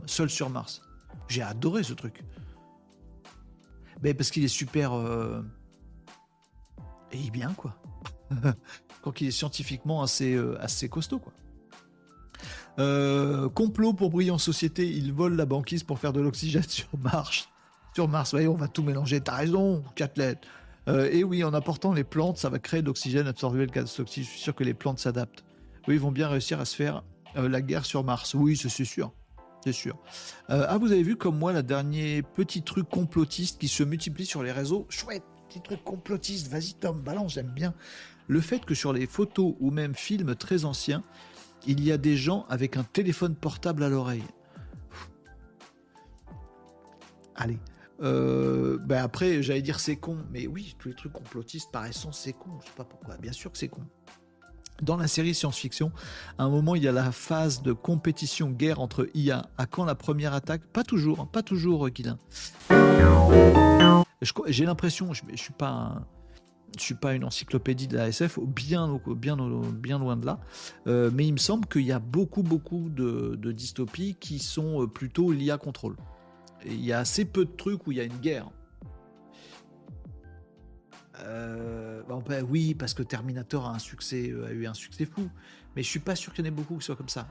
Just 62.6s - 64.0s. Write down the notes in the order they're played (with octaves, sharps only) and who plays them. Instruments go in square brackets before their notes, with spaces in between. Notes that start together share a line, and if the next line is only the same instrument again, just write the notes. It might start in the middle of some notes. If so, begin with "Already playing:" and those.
[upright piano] D3 G3 A#3 [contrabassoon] F#3 [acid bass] F#4
[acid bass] E2
[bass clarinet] F#2 [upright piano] C3 F#3 [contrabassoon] F3
[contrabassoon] C#3 [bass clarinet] D#4 [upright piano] A5
[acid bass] F3 [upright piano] F#7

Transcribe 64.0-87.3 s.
J'ai l'impression, je, ne suis pas je suis pas une encyclopédie de la SF, bien, bien, bien loin de là. Euh, mais il me semble qu'il y a beaucoup, beaucoup de, dystopies qui sont euh, plutôt l'IA contrôle. il y a assez peu de trucs où il y a une guerre. Euh, oui, parce que Terminator succès, a eu un succès fou. Mais je suis pas sûr qu'il y en ait beaucoup qui soient comme ça.